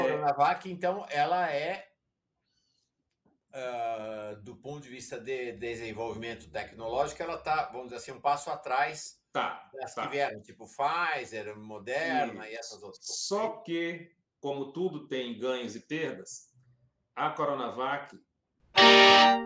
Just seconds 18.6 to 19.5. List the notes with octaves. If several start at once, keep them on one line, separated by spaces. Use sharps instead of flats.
A#3 D#4 E4 G4 D5 G5 A#5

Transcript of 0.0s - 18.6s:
a Coronavac, então, ela é, uh, do ponto de vista de desenvolvimento tecnológico, ela está, vamos dizer assim, um passo atrás tá, das tá. que vieram, tipo Pfizer, Moderna e, e essas outras. Só que, como tudo tem ganhos e perdas, a Coronavac